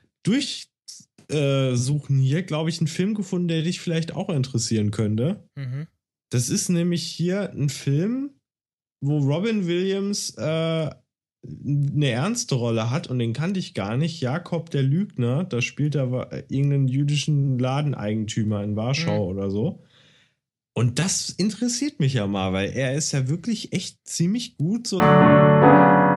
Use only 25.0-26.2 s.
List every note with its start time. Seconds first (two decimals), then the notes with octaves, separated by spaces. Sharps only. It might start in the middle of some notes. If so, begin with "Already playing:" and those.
Already playing: D3 F#3 A3 D4
25.21 D3 F#3 A3 D4
25.62 C#3 F#3 B3 D4 G#4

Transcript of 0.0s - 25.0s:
Durchsuchen hier, glaube ich, einen Film gefunden, der dich vielleicht auch interessieren könnte. Mhm. Das ist nämlich hier ein Film, wo Robin Williams äh, eine ernste Rolle hat und den kannte ich gar nicht. Jakob der Lügner, da spielt er irgendeinen jüdischen Ladeneigentümer in Warschau mhm. oder so. Und das interessiert mich ja mal, weil er ist ja wirklich echt ziemlich gut so